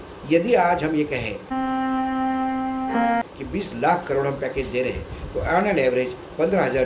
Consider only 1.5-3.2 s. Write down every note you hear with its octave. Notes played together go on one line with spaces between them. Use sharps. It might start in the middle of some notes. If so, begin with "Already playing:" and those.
Already playing: C4
A#3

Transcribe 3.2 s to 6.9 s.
कि 20 लाख करोड़ हम पैकेज दे रहे हैं तो ऑन एन एवरेज पंद्रह हज़ार